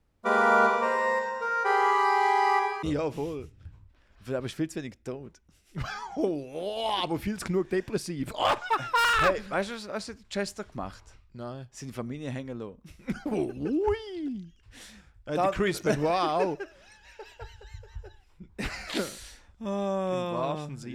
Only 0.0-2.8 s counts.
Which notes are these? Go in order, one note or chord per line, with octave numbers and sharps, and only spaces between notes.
G#3 A#3 G4 A#4 B4 D6
C5 A#5
A#4
G4 G#4 G5 B5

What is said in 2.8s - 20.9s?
Ja, voll. Aber viel zu wenig tot. Oh, aber viel zu genug depressiv. Hey, weißt du, was hast du Chester gemacht? Nein. Seine Familie hängen lassen. Ui. Äh, der Chris Benoit auch. Im wahrsten Sinne.